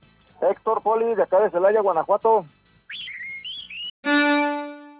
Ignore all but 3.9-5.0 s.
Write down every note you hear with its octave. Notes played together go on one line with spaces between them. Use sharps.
D4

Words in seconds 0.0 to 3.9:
Héctor Poli, de acá de Celaya, Guanajuato.